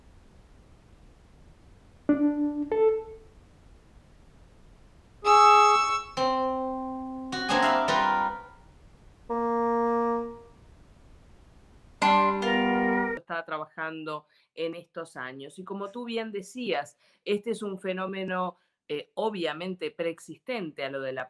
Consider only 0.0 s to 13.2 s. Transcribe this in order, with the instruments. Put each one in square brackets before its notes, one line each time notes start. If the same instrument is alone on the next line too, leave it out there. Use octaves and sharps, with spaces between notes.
[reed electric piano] D4
A4
[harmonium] G#4 [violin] C#6 E6
[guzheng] C4
F#4
A#3 C4 D4 F#4 G#4 G#5
E5 F5 B5
G3 F4 A#4 B4
[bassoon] A#3
[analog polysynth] G3 [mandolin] D4 C6
[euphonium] B3 [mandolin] F4 [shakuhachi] A#4